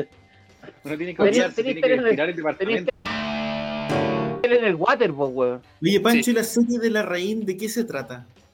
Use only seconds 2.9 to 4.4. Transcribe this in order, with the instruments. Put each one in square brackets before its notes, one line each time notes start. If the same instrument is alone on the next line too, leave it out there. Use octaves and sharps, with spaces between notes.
[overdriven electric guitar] D2 [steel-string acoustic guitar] D#4 [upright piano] D6 B6 E7
[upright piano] A2 E3 [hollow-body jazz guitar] D3 F#3 C#4 [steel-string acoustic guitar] G4 A#4 F5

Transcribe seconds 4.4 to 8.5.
en el waterbox, weón. Oye, Pancho, ¿y la serie de la Raín de qué se trata?